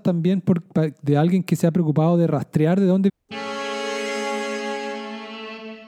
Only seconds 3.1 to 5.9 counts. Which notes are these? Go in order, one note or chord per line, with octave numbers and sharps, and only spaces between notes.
A3 C#4 G#4